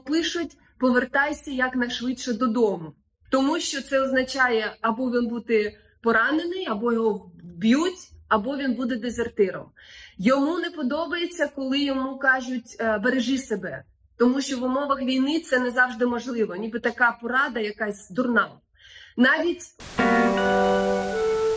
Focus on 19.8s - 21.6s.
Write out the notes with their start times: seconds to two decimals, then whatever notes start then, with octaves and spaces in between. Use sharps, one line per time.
19.99 G3 A#3 B3 F#4
20.37 B4 F#5
21.12 A4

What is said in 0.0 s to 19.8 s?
пишуть повертайся якнайшвидше додому. Тому що це означає, або він буде поранений, або його вб'ють, або він буде дезертиром. Йому не подобається, коли йому кажуть «Е, бережи себе, тому що в умовах війни це не завжди можливо, ніби така порада, якась дурна. Навіть